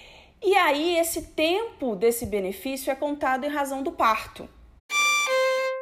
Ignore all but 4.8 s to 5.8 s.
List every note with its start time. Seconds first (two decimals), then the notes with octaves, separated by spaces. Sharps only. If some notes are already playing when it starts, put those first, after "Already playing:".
4.91 D6
5.28 C5